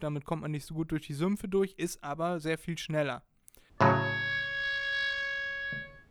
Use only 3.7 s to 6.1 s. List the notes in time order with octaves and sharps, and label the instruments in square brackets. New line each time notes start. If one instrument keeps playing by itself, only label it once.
[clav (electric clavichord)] A2 C#3 F#3 [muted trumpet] C#5